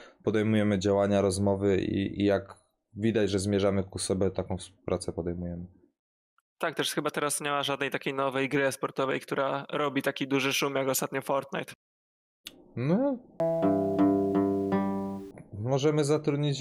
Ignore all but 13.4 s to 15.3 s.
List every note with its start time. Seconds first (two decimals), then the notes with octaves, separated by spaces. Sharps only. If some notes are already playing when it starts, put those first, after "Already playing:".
Already playing: E3
13.62 G2
13.99 G2
14.35 G2
14.72 G3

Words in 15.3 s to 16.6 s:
możemy zatrudnić